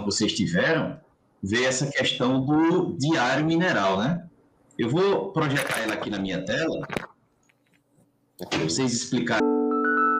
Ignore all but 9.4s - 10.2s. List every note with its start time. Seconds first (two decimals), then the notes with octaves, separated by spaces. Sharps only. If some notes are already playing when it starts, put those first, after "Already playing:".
Already playing: B3 D4 A4
9.71 E6
9.85 F#6
9.97 E6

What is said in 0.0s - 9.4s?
que vocês tiveram, veio essa questão do diário mineral, né? Eu vou projetar ela aqui na minha tela para vocês explicar